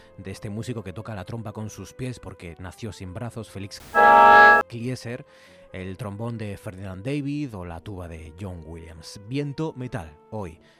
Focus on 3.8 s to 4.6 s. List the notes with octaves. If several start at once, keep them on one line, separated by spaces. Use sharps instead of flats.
C#2 G#3 A#3 A#4 E5 G#5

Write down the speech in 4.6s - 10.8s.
Klieser, el trombón de Ferdinand David o la tuba de John Williams. Viento metal, hoy